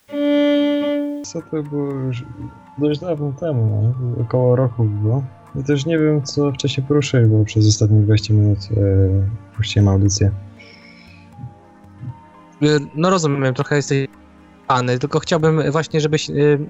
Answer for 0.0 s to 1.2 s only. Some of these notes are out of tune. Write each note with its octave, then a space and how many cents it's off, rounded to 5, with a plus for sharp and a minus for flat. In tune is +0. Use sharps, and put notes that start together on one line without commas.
D4 -20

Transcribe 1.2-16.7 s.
co, to było już dość dawno temu, no? około roku było. I też nie wiem, co wcześniej poruszyli, bo przez ostatnie 20 minut e, puściłem audycję. Y, No rozumiem, trochę jesteś pany, tylko chciałbym właśnie, żebyś y,